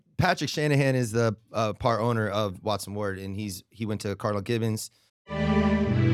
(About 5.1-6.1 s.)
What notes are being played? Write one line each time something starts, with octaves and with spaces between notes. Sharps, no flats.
D#2 G#3 A3 G4 D5 B5
G2 B2 E4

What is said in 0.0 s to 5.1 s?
Patrick Shanahan is the uh, part owner of Watts and Ward, and he's he went to Cardinal Gibbons.